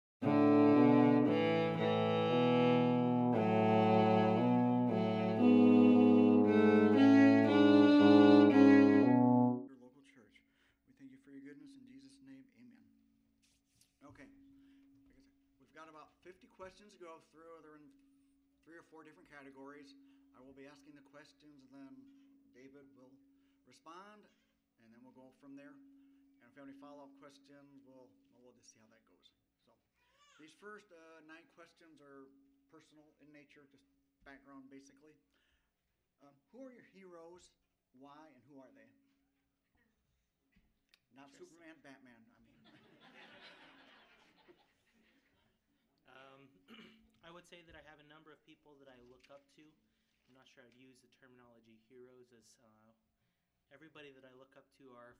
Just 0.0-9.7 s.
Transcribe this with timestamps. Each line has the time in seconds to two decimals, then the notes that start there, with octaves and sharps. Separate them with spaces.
0.23 A2 D3
0.75 B2
1.26 A2 E3
1.78 A2 E3
2.30 B2
3.34 A2 F#3
4.38 B2
4.89 A2 F#3
5.41 G#2 B3
5.94 G#2
6.45 A3
6.97 A2 C#4
7.48 G#2 D4
8.00 G#2
8.52 G#2 C#4
9.03 B2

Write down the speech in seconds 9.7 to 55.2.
your local church. We thank you for your goodness. In Jesus' name, amen. Okay. We've got about 50 questions to go through. They're in three or four different categories. I will be asking the questions, and then David will respond, and then we'll go from there. And if you have any follow-up questions, we'll we'll just see how that goes. So, these first uh, nine questions are personal in nature, just background basically. Um, who are your heroes? Why and who are they? Not Superman, Batman. I mean. Um, I would say that I have a number of people that I look up to. I'm not sure I'd use the terminology heroes as uh, everybody that I look up to are